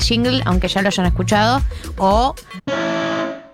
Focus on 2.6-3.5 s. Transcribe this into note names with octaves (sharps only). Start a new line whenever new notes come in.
C#4 E4